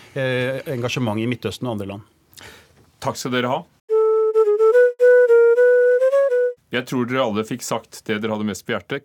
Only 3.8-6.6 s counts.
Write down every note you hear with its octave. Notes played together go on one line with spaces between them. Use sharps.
A4
A4
G#4
A4
B4
B4
A#4
B4
C5
C#5
B4